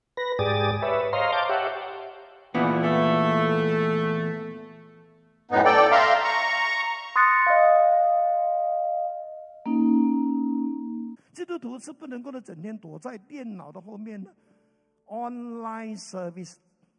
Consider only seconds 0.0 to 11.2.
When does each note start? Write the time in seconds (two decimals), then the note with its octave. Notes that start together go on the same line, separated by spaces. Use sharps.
0.17 B4 A#6
0.39 G#2 G4 G#4 D5 D#6 A6
0.82 B4 C#5 E5
1.13 C5 C#5 D#5 F5 A#5 C6
1.32 F5 A5 D6 G6
1.49 G4 C#5 E5 F#5
2.54 E2 A#2 E3 B3
2.82 A3
5.51 F#2 A2 B3 D#4
5.65 A4 D5 G5
5.91 E5 F5 A#5 C6
6.24 A#5 C#6
7.16 C6 D#6 F#6 A6 A#6 C#7
7.47 D#5 F5
9.66 A#3 C#4 D#4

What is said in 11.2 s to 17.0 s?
基督徒是不能够的整天躲在电脑的后面的 online service。